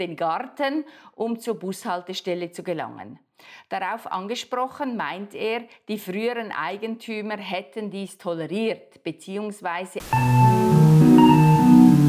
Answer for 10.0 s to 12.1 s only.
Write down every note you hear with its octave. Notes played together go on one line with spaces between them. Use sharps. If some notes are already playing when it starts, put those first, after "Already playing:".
B2 A5
F#3 A3
D#3
F#3 B3 D#4
A#5
D#3 A5
F#3 B3 D#4
D3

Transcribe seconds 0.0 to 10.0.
den Garten, um zur Bushaltestelle zu gelangen. Darauf angesprochen meint er, die früheren Eigentümer hätten dies toleriert bzw.